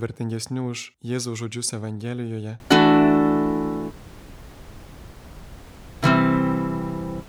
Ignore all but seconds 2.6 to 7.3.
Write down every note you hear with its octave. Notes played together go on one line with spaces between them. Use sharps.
E3 A3 D4 F#4
C3 E3 G3 C4